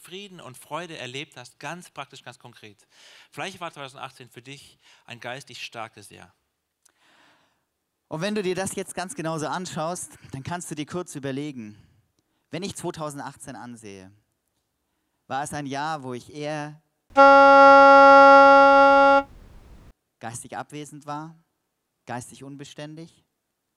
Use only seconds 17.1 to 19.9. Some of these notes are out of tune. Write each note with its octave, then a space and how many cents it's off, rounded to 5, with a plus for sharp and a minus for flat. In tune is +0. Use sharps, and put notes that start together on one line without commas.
C#4 -5